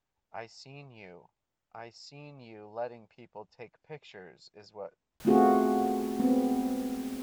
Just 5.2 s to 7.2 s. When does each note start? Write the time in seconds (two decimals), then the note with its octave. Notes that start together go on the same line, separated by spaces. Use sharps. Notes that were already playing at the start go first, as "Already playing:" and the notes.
5.25 A3 B3 C4 F4 F#4 G#4
6.19 G#3 B3 C4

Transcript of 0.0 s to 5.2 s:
I seen you. I seen you letting people take pictures, is what